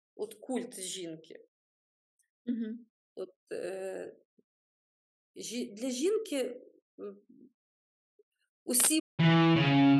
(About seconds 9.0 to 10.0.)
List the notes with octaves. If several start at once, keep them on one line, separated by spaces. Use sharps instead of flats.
E3
C#3